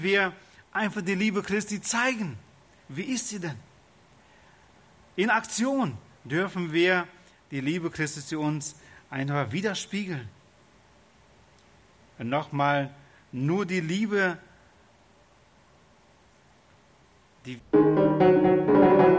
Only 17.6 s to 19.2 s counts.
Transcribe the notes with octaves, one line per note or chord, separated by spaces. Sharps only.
D#3 G#3
G3
D#3
F#3
D#3
F#3
D2 G#3
G3
F#3
G3
E3 F#3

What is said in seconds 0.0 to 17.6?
wir einfach die Liebe Christi zeigen. Wie ist sie denn? In Aktion dürfen wir die Liebe Christi zu uns einfach widerspiegeln nochmal, nur die Liebe, die